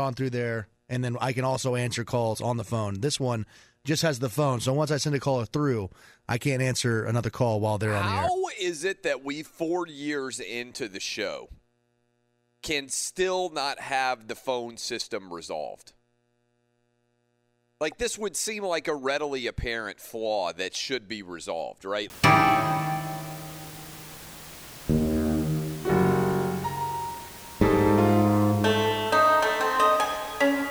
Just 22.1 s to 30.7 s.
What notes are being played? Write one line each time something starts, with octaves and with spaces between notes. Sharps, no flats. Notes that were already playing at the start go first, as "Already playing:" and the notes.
D#3 E4 G4 G#4 C#5 D5
D#2
F#1 G3 F#4
A#5
G#2 G3 A4
F4
A3
D#4
A3
C4
D#5
G#5
C#4